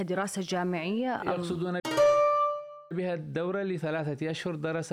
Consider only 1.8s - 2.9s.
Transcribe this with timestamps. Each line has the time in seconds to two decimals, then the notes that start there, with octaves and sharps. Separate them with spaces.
1.85 D#4
1.91 A#4
1.97 D5